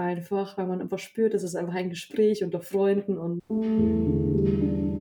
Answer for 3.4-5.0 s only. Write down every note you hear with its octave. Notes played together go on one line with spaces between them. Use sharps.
A3
E2
D3
G3
D4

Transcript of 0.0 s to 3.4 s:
einfach, weil man einfach spürt, es ist einfach ein Gespräch unter Freunden und